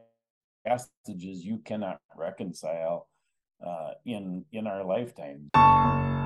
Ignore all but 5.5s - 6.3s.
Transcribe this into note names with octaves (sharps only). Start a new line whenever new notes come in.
F#1 A5 C#6
F#1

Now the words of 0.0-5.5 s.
Passages you cannot reconcile uh, in in our lifetime.